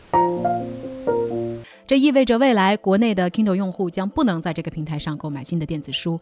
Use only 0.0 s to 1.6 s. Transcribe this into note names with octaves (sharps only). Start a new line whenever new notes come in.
F3 A#5
A#2
F5
C4
C4
A#2 A#4
A#2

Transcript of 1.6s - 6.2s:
这意味着未来国内的 Kindle 用户将不能在这个平台上购买新的电子书。